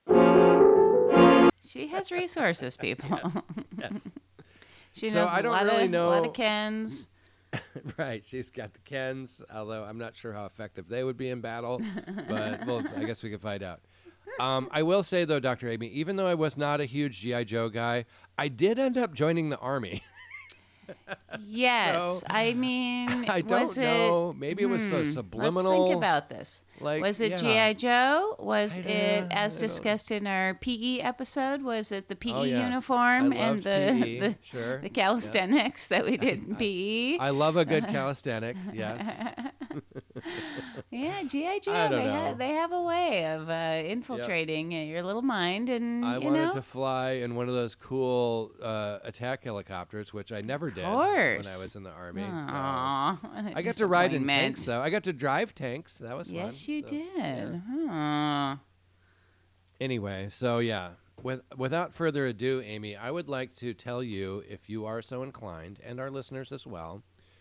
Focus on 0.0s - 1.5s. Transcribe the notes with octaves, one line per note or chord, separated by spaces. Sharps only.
F3 A#3 C#4 F#4 G#4
F#4 G#4
G4 A4
G4 A4
A4 B4
F3 A#3 C#4 F4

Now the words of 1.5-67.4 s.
She has resources, people. yes she So knows I don't a lot really of, a lot know- of Kens. right. She's got the Kens, although I'm not sure how effective they would be in battle, but well, I guess we could find out. um, I will say though, Doctor Amy, even though I was not a huge GI Joe guy, I did end up joining the army. Yes, So, I mean, I don't was know. It, Maybe it was hmm, subliminal. Let's think about this. Like, was it yeah. GI Joe? Was it, as discussed in our PE episode? Was it the PE Oh, yes. uniform and the the, sure. the calisthenics that we did in? PE? I love a good calisthenic. Yes. yeah, GI Joe. They have they have a way of uh, infiltrating uh your little mind, and I wanted know, to fly in one of those cool uh, attack helicopters, which I never did when. I was in the army. so- I got to ride in tanks, though. I got to drive tanks. That was fun. Yes, you So, did. yeah. Huh. Anyway, so yeah, with, without further ado, Amy, I would like to tell you, if you are so inclined, and our listeners as well,